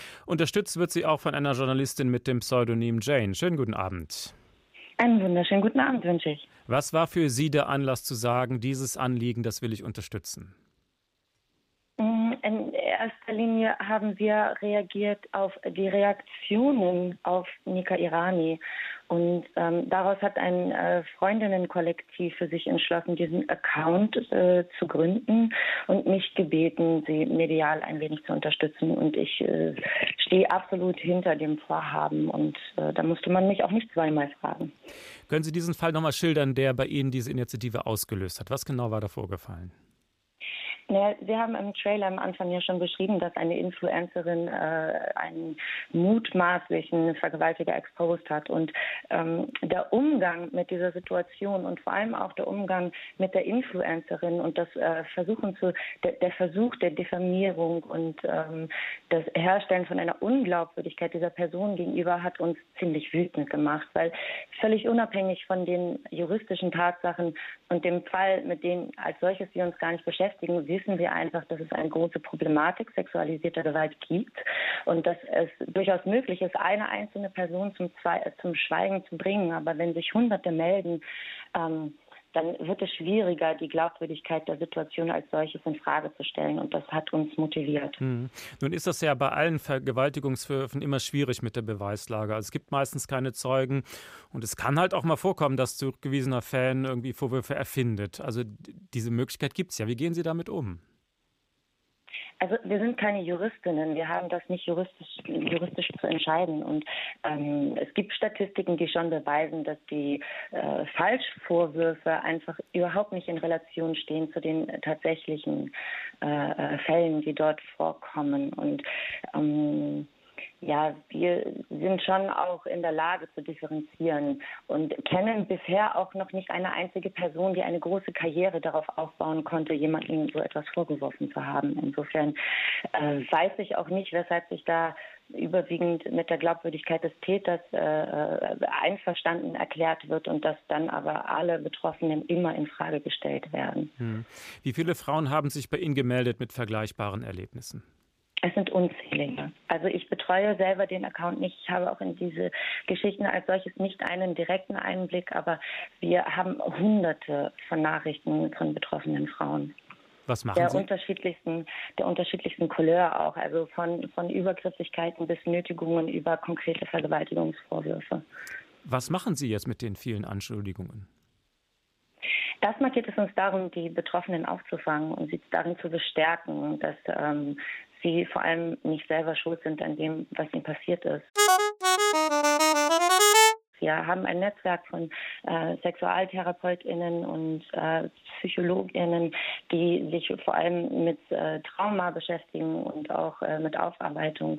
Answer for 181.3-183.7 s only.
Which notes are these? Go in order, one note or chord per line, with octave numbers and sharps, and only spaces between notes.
G#4
F#4
G#4
F#4
G#4
D#4
D4
D4
D#4
D4
E4
F4
F#4
G#4
A4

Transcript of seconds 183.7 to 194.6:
Wir haben ein Netzwerk von äh, SexualtherapeutInnen und äh, PsychologInnen, die sich vor allem mit äh, Trauma beschäftigen und auch äh, mit Aufarbeitung.